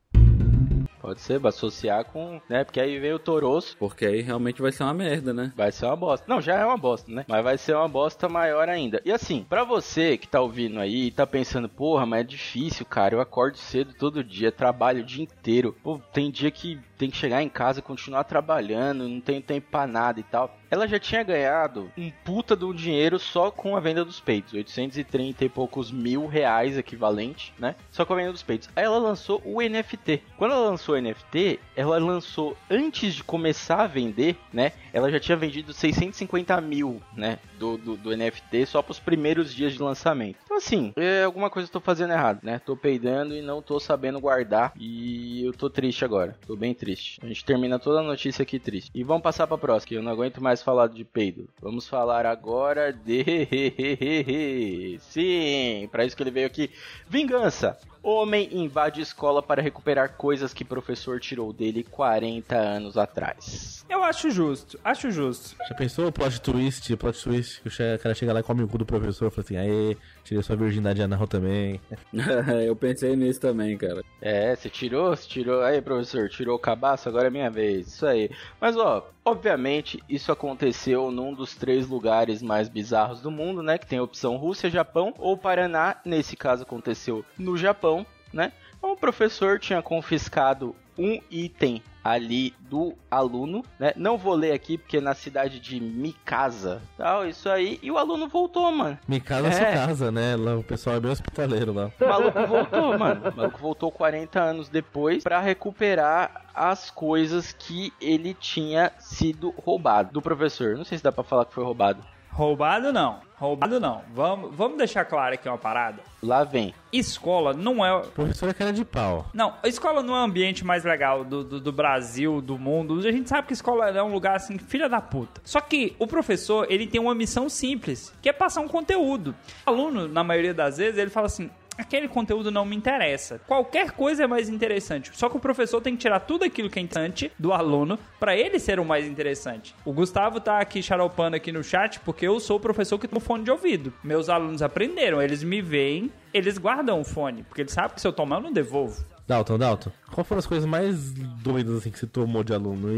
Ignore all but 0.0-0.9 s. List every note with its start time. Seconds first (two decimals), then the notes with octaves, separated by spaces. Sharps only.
0.15 A#1
0.27 F#2
0.40 A#1
0.53 C3
0.71 C3